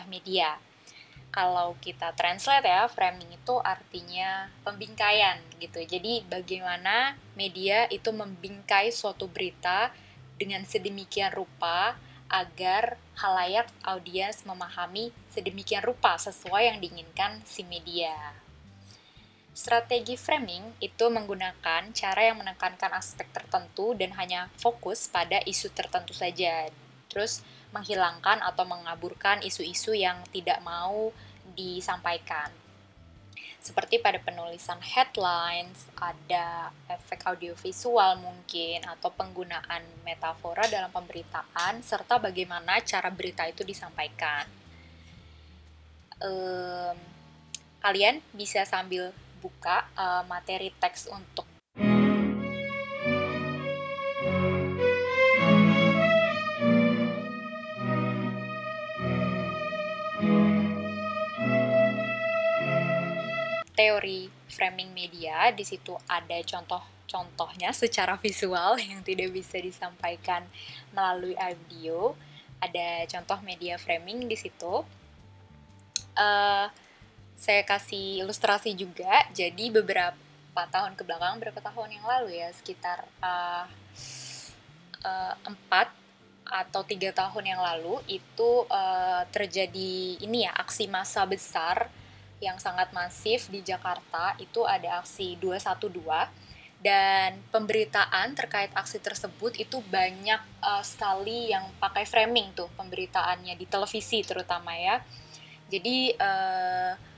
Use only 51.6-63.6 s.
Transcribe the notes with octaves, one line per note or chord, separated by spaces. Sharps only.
E2 B2 G#3 C#4 D#5
C#5
F#2 D3 F#3 B3 D5
D#5
C#5
F#2 C#3 F#3
B4
C5
A2 E3 G#3 C#4 C#5
C#5
E5
D#5
A#2 F3 G#3 B3 D5
D#5
B2 G3 B3 D#4
D#5
E2 B2 F#3
G2 E3 G#3
D#5
B2 G#3 C#4 E5
E5
E5
C#3 F3 A3
E5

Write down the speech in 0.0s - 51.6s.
media. Kalau kita translate ya, framing itu artinya pembingkaian gitu. Jadi bagaimana media itu membingkai suatu berita dengan sedemikian rupa agar halayak audiens memahami sedemikian rupa sesuai yang diinginkan si media. Strategi framing itu menggunakan cara yang menekankan aspek tertentu dan hanya fokus pada isu tertentu saja. Terus menghilangkan atau mengaburkan isu-isu yang tidak mau disampaikan. Seperti pada penulisan headlines, ada efek audiovisual mungkin, atau penggunaan metafora dalam pemberitaan, serta bagaimana cara berita itu disampaikan. Um, kalian bisa sambil buka uh, materi teks untuk